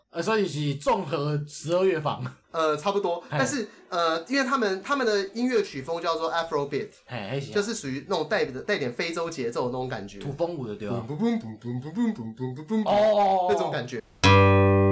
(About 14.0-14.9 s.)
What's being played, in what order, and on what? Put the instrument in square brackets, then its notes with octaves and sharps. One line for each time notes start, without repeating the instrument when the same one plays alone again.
[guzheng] G2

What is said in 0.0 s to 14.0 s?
呃，所以是综合十二乐坊。呃，差不多，但是呃，因为他们他们的音乐曲风叫做 Afrobeat，就是属于那种带的带点非洲节奏的那种感觉，土风舞的对吧？哦，那种感觉。